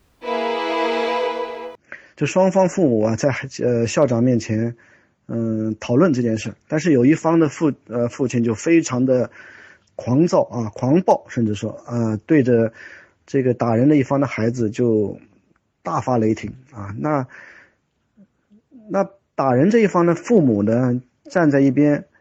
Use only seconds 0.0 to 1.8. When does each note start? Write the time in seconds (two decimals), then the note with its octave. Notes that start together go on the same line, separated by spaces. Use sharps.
0.23 A#3 E4 G#4 B4